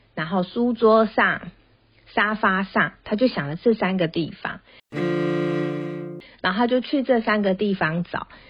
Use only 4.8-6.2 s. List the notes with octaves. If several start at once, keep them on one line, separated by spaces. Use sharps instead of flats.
D3 F3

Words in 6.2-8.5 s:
然后他就去这三个地方找。